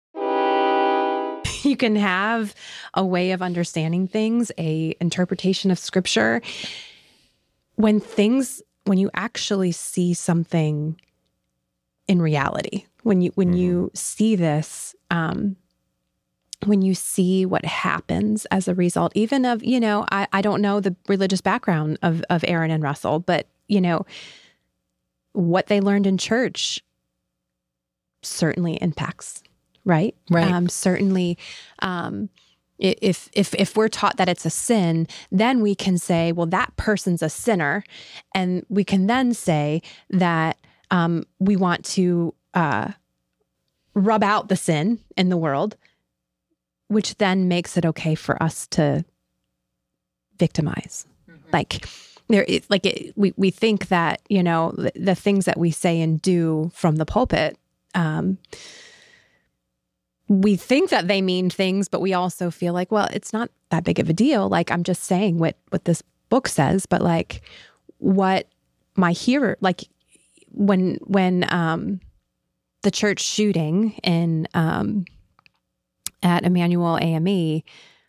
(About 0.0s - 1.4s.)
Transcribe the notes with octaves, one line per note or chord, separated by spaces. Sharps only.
C#4 D#4 E4 G4 G#4 B4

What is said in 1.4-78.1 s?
you can have a way of understanding things a interpretation of scripture when things when you actually see something in reality, when you when mm-hmm. you see this, um, when you see what happens as a result, even of you know, I, I don't know the religious background of of Aaron and Russell, but you know, what they learned in church certainly impacts, right? Right. Um, certainly. Um, if if if we're taught that it's a sin then we can say well that person's a sinner and we can then say that um, we want to uh, rub out the sin in the world which then makes it okay for us to victimize mm-hmm. like there is like it, we, we think that you know the, the, things that we say and do from the pulpit um, we think that they mean things, but we also feel like, well, it's not that big of a deal. Like I'm just saying what what this book says, but like what my hearer like when when um the church shooting in um at Emanuel AME,